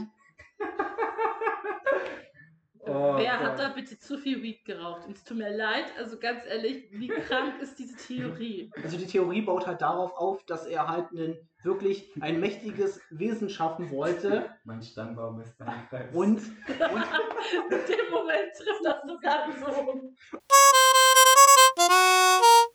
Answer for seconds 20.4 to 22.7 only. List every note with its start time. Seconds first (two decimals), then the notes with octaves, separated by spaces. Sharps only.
20.52 C#5
20.73 C5
20.93 C5
21.15 C5
21.25 C5
21.36 C#5
21.47 C#5
21.57 C5
21.78 F4
21.89 F#4
22.41 A#4